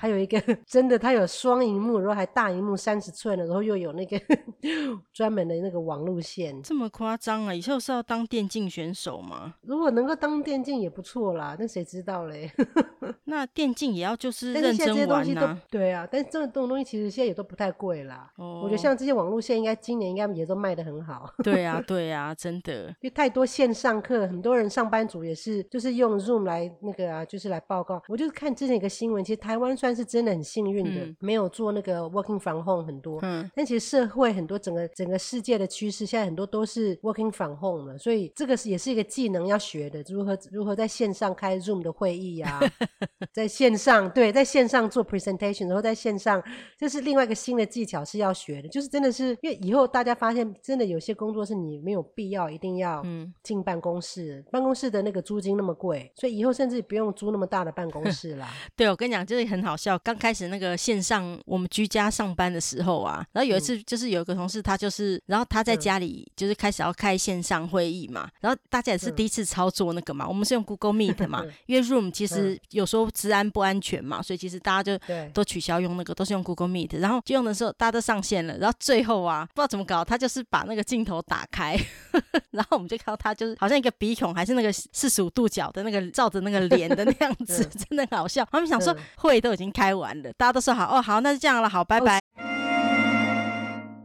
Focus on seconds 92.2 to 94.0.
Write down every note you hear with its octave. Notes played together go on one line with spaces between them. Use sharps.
A2 A#3 C4 C#4 D#4 F5